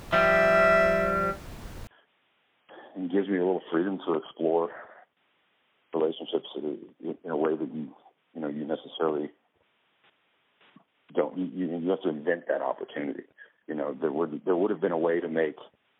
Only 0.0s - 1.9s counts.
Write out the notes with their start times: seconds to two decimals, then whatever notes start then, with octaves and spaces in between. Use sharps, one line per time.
0.13 F3 G3 E5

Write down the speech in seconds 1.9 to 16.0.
and gives me a little freedom to explore relationships in a way that you you know you necessarily don't you you have to invent that opportunity you know, there would there would have been a way to make